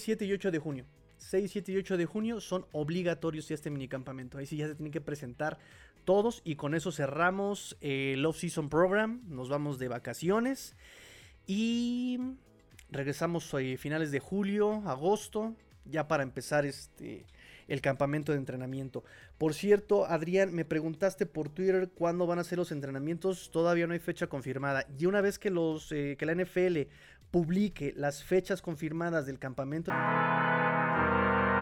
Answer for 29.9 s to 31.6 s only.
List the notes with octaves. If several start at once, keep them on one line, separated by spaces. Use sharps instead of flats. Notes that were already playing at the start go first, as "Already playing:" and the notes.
Already playing: C3 E3 G#3 B3 D#4
A4 B4
E2 B2 G3 B3 D#4 A#4 C5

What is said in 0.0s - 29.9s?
7 y 8 de junio. 6, 7 y 8 de junio son obligatorios este minicampamento. Ahí sí ya se tienen que presentar todos y con eso cerramos el off-season program. Nos vamos de vacaciones y regresamos a eh, finales de julio, agosto, ya para empezar este el campamento de entrenamiento. Por cierto, Adrián, me preguntaste por Twitter cuándo van a ser los entrenamientos. Todavía no hay fecha confirmada. Y una vez que los eh, que la NFL publique las fechas confirmadas del campamento